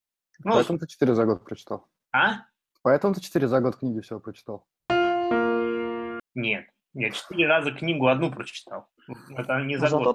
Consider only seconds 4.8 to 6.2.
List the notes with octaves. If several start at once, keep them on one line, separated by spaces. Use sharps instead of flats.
F4
A#3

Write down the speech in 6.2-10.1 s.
Нет, я четыре раза книгу одну прочитал. Это не за Зато год.